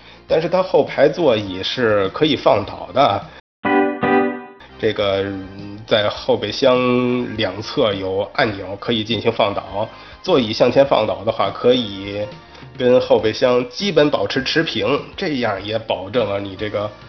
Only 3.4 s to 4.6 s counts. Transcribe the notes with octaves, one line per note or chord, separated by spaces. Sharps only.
B3 D4 G4 B4
B3 D4 G4 B4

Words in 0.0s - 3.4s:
但是它后排座椅是可以放倒的，